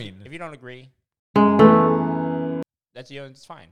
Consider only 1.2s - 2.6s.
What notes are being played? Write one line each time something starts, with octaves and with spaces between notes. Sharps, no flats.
F#2 G#3
E3 A3 B3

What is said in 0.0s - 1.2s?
you- mean- if you don't agree,